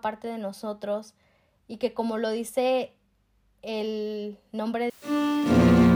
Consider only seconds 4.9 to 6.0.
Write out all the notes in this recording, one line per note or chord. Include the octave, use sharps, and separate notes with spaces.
D4
E2 A#2 F3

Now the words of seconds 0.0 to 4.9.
parte de nosotros y que como lo dice el nombre